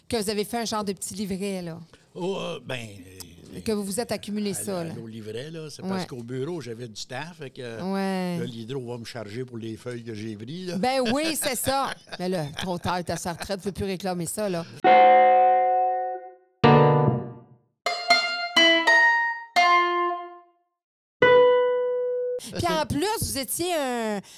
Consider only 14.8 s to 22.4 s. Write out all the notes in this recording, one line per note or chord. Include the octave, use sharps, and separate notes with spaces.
F#4 C5
B2 D3 A#3 B3 D4 A#5
F5
F5
E4
A#5
F4
B4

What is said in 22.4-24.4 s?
Puis en plus, vous étiez un,